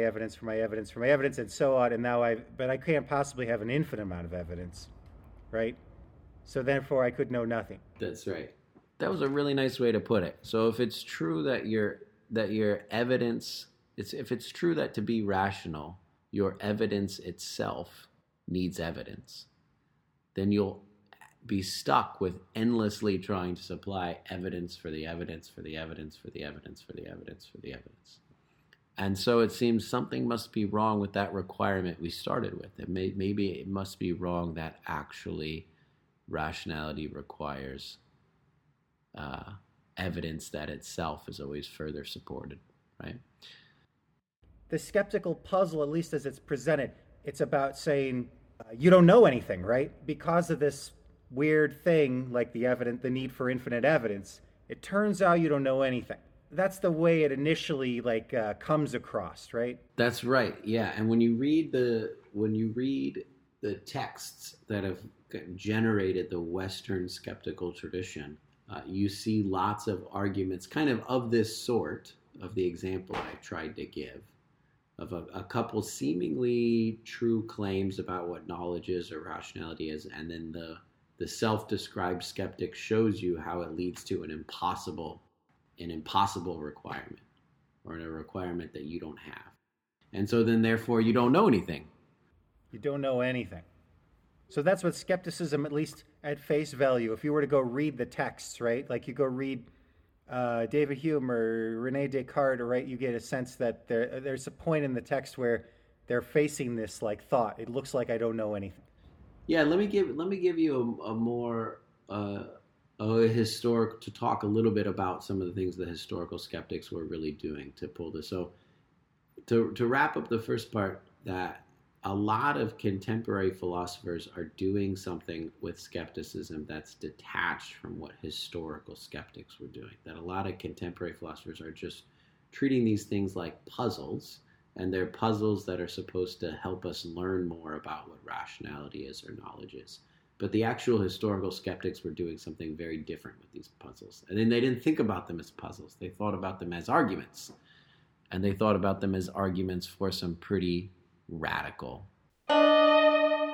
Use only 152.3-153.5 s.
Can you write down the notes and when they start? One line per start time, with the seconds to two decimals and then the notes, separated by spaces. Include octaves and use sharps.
152.49 D4 D#5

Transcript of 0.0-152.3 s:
evidence for my evidence for my evidence and so on and now I but I can't possibly have an infinite amount of evidence. Right? So therefore I could know nothing. That's right. That was a really nice way to put it. So if it's true that your that your evidence it's if it's true that to be rational, your evidence itself needs evidence, then you'll be stuck with endlessly trying to supply evidence for the evidence for the evidence for the evidence for the evidence for the evidence. And so it seems something must be wrong with that requirement we started with. It may, maybe it must be wrong that actually rationality requires uh, evidence that itself is always further supported, right? The skeptical puzzle, at least as it's presented, it's about saying uh, you don't know anything, right? Because of this weird thing, like the evident, the need for infinite evidence. It turns out you don't know anything. That's the way it initially like uh, comes across, right? That's right. Yeah, and when you read the when you read the texts that have generated the Western skeptical tradition, uh, you see lots of arguments, kind of of this sort, of the example I tried to give, of a, a couple seemingly true claims about what knowledge is or rationality is, and then the the self-described skeptic shows you how it leads to an impossible an impossible requirement or a requirement that you don't have. And so then therefore you don't know anything. You don't know anything. So that's what skepticism at least at face value if you were to go read the texts right? Like you go read uh, david hume or rene descartes right? You get a sense that there, there's a point in the text where they're facing this like thought. It looks like i don't know anything yeah, let me give let me give you a, a more uh, a historic to talk a little bit about some of the things the historical skeptics were really doing to pull this. So to to wrap up the first part, that a lot of contemporary philosophers are doing something with skepticism that's detached from what historical skeptics were doing. That a lot of contemporary philosophers are just treating these things like puzzles and they're puzzles that are supposed to help us learn more about what rationality is or knowledge is. But the actual historical skeptics were doing something very different with these puzzles. And then they didn't think about them as puzzles, they thought about them as arguments. And they thought about them as arguments for some pretty radical